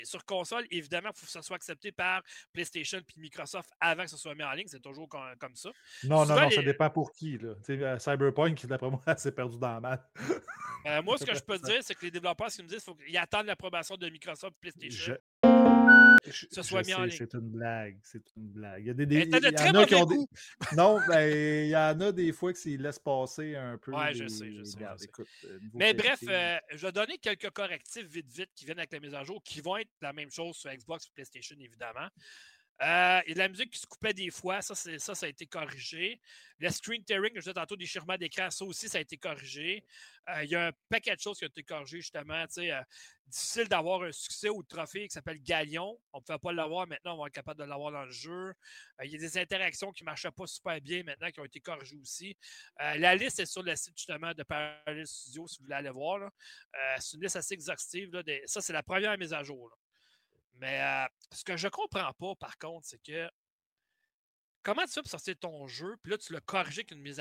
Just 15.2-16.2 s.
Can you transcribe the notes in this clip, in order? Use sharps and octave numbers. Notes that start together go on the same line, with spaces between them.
A#3 C4
A#3 C4
F#6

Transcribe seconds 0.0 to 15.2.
Sur console, évidemment, il faut que ça soit accepté par PlayStation et Microsoft avant que ça soit mis en ligne. C'est toujours com- comme ça. Non, non, Souvent, non, ça les- dépend pour qui. Là. Euh, Cyberpunk, d'après moi, s'est perdu dans la malle. Euh, moi, ce que je peux te dire, c'est que les développeurs, ce qu'ils me disent, il faut qu'ils attendent l'approbation de Microsoft et PlayStation.